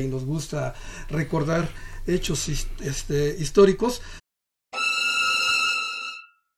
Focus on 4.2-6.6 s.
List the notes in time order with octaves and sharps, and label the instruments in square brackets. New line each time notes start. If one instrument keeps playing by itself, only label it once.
[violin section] E6 F6